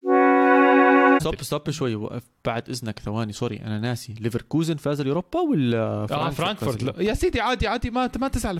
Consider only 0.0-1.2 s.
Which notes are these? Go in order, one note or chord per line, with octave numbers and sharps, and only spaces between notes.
C#4 F#4 B4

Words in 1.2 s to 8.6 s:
stop stop شوي وقف بعد إذنك ثواني sorry أنا ناسي. ليفركوزن فاز ال Europa ولا آه فرانكفورت؟ فاز لا. يا سيدي عادي عادي ما ما تزعل.